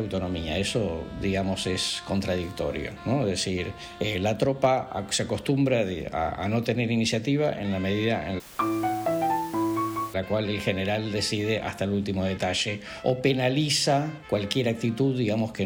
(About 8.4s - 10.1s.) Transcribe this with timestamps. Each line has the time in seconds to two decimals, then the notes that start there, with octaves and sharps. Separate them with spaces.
8.59 A2 D6
8.83 F#5
9.06 E3 E5
9.21 G5
9.30 A5
9.53 A2 B5
9.76 C#6
9.96 C#6